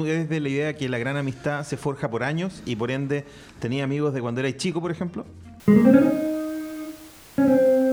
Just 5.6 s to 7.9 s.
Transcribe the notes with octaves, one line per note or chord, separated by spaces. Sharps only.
G#3
A#3
C4
C#4
D#4
C#4
C4